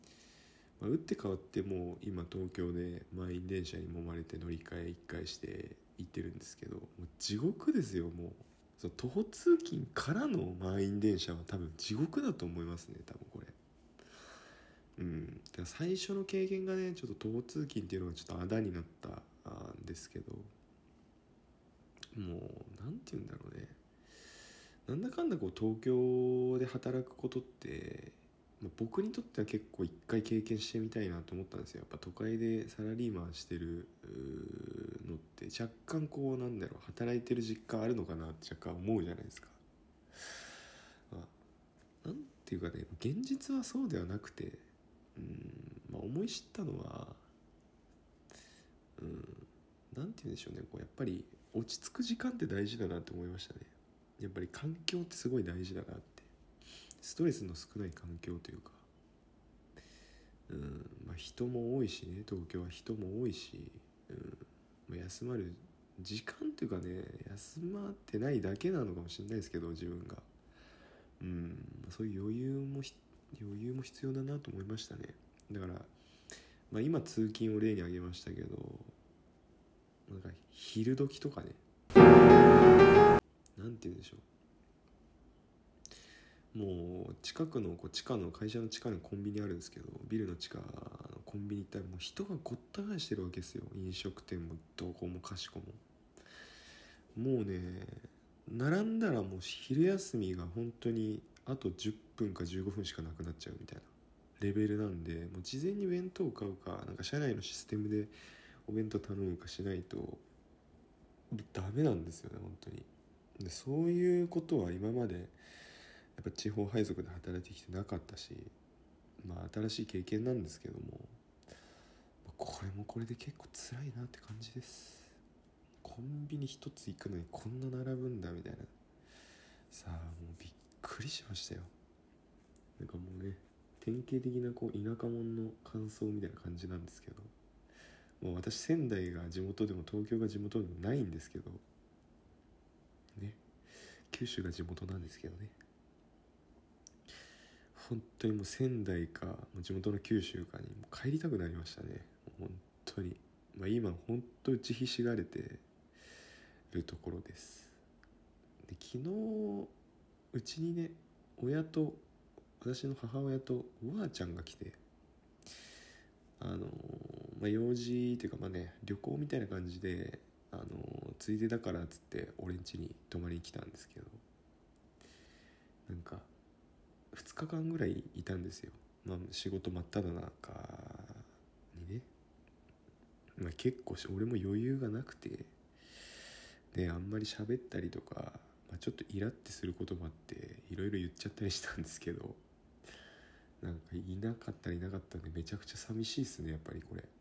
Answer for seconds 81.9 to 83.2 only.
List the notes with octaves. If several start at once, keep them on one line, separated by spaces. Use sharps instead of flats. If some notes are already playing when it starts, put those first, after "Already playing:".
F1 E2 B2 F#3 A#3 G4
G#4
F#4
G4
G#4